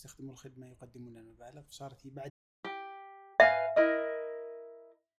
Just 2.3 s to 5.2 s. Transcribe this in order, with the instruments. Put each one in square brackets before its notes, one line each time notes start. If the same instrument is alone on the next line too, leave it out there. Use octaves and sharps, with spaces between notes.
[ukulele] G4
[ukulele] B4 F5 G#5 [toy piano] E5
[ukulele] E4 A#4 D#5